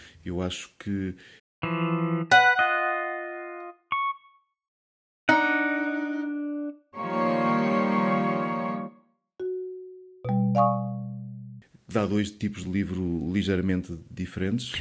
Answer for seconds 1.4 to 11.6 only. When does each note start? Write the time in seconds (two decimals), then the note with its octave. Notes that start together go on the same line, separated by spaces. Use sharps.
1.63 E3 F3
2.31 B4 F#5
2.59 F4 D#5
3.92 C#6
5.29 D4 D#4 F#5
6.96 D#3 F3 G3 A#3 C#5
9.40 F#4
10.25 B2 G3
10.55 D5 F5 G#5 C#6 D#6